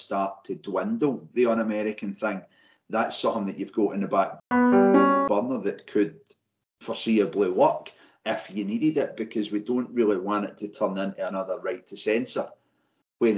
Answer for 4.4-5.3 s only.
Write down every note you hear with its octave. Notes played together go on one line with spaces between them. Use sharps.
B3
G3
C#4